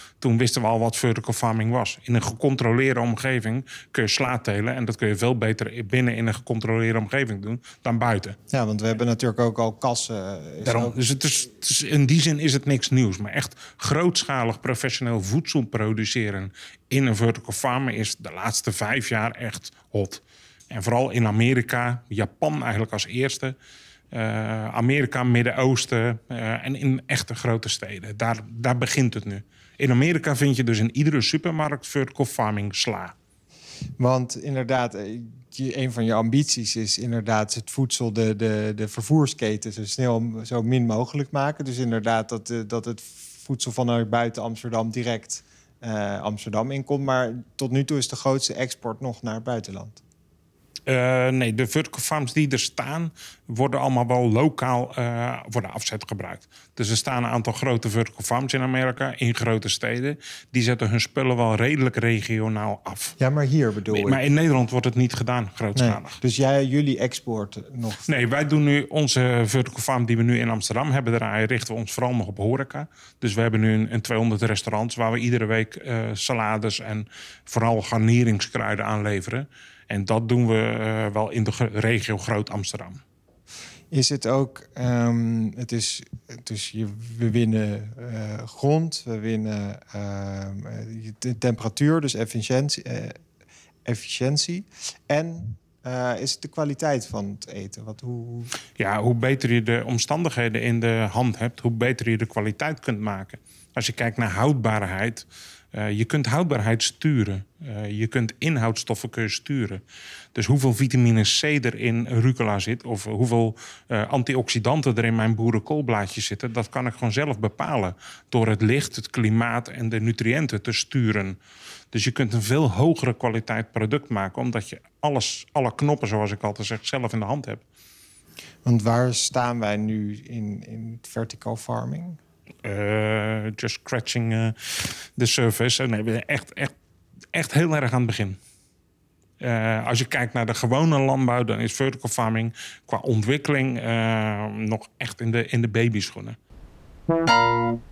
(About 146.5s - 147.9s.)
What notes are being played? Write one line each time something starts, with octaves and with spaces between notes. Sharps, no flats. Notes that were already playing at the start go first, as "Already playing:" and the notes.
E3
A#2 F5 A#5 B5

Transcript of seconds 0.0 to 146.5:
toen wisten we al wat vertical farming was. In een gecontroleerde omgeving kun je sla telen... en dat kun je veel beter binnen in een gecontroleerde omgeving doen... dan buiten. Ja, want we hebben natuurlijk ook al kassen. eh, is Daarom, ook- dus het is, het is- in die zin is het niks nieuws. Maar echt grootschalig professioneel voedsel produceren in een vertical farm is de laatste vijf jaar echt hot. En vooral in Amerika, Japan eigenlijk als eerste. eh, Amerika, Midden-Oosten eh, en in echte grote steden. Daar, daar begint het nu. In Amerika vind je dus in iedere supermarkt vertical farming sla. Want inderdaad, eh, een van je ambities is inderdaad het voedsel, de, de, de vervoersketen zo snel, zo min mogelijk maken. Dus inderdaad dat, dat het voedsel vanuit buiten Amsterdam direct Amsterdam inkomt. Maar tot nu toe is de grootste export nog naar het buitenland. Eh, nee, de vertical farms die er staan, worden allemaal wel lokaal eh, voor de afzet gebruikt. Dus er staan een aantal grote vertical farms in Amerika, in grote steden. Die zetten hun spullen wel redelijk regionaal af. Ja, maar hier bedoel ik. Maar in Nederland wordt het niet gedaan, Nee. grootschalig. Dus jij, jullie export nog. Nee, wij doen nu onze vertical farm die we nu in Amsterdam hebben draaien, richten we ons vooral nog op horeca. Dus we hebben nu een, een 200 restaurants waar we iedere week eh, salades en vooral garneringskruiden aanleveren. En dat doen we eh, wel in de regio Groot Amsterdam. Is het ook, ehm, het is, dus je, we winnen eh, grond, we winnen ehm, eh, de temperatuur, dus efficiëntie. efficiëntie. En is het de kwaliteit van het eten? Wat, hoe- Ja, hoe beter je de omstandigheden in de hand hebt, hoe beter je de kwaliteit kunt maken. Als je kijkt naar houdbaarheid, eh, je kunt houdbaarheid sturen. Eh, je kunt inhoudstoffen kun sturen. Dus hoeveel vitamine C er in rucola zit, of hoeveel eh, antioxidanten er in mijn boerenkoolblaadjes zitten, dat kan ik gewoon zelf bepalen. Door het licht, het klimaat en de nutriënten te sturen. Dus je kunt een veel hogere kwaliteit product maken, omdat je alles, alle knoppen, zoals ik altijd zeg, zelf in de hand hebt. want waar staan wij nu in, in vertical farming? Eh, just scratching eh, the surface. Nee, we zijn echt, echt, echt heel erg aan het begin. Eh, als je kijkt naar de gewone landbouw, dan is vertical farming qua ontwikkeling nog echt in de, in de babyschoenen.